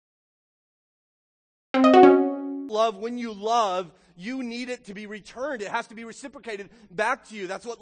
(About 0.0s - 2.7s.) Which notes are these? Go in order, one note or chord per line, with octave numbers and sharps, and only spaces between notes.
C4
D#5
F#4
C#4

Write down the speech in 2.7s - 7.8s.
love. When you love, you need it to be returned. It has to be reciprocated back to you. That's what